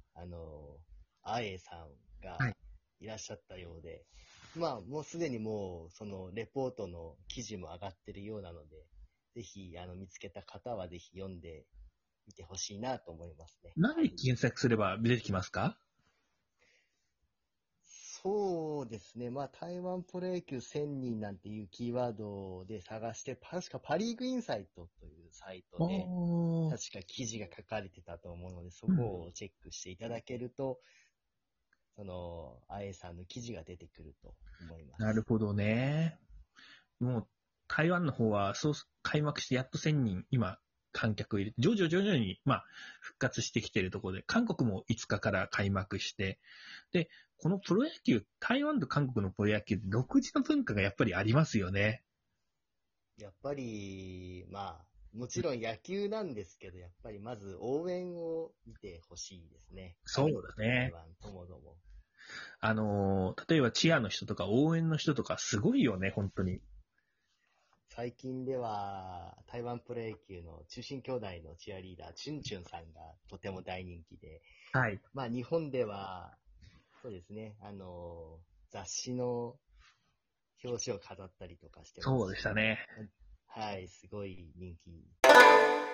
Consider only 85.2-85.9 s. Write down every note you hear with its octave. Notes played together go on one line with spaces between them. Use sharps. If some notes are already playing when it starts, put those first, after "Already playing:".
C3
D4
B3
D3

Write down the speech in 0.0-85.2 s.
あの、あえさんがはいいらっしゃったようで、まあもうすでにもうそのレポートの記事も上がってるようなので、ぜひあの見つけた方はぜひ読んでみてほしいなと思いますね。何で検索すれば出てきますか？そうですね。まあ、台湾プロ野球1000人なんていうキーワードで探して、確かパリーグインサイトというサイトで、確か記事が書かれてたと思うので、そこをチェックしていただけると、その、あえさんの記事が出てくると思います。なるほどね。もう、台湾の方は、そう、開幕してやっと1000人、今、観客を入れて、徐々徐々に、まあ、復活してきているところで、韓国も5日から開幕して、で、このプロ野球、台湾と韓国のプロ野球独自の文化がやっぱりありますよね。やっぱり、まあ、もちろん野球なんですけど、やっぱりまず応援を見てほしいですね。そうだね台湾ともども。あのー例えばチアの人とか応援の人とかすごいよね、本当に。最近では、台湾プロ野球の中心兄弟のチアリーダー、チュンチュンさんがとても大人気で、はい。まあ日本では、そうですね、あの、雑誌の表紙を飾ったりとかしてますそうでしたね。はい、すごい人気